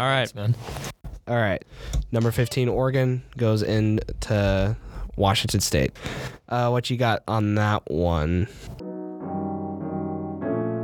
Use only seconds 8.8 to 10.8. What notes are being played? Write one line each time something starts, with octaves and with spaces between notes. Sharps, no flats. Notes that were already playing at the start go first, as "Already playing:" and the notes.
Already playing: F#3 B3 D#4
F#2 D#3 G3
F#2 D#3 G3
A#2 F3 A3 C#4 F4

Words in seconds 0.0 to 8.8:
All right. Thanks, man. All right. Number 15, Oregon goes into Washington State. Uh, what you got on that one?